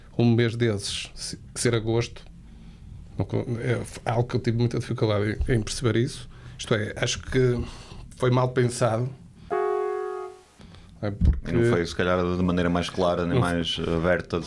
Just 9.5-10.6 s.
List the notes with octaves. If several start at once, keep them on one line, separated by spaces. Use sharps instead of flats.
F#4 G#4 F5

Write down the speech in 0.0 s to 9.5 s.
um mês desses se- ser agosto, é algo que eu tive muita dificuldade em perceber isso. Isto é, acho que foi mal pensado,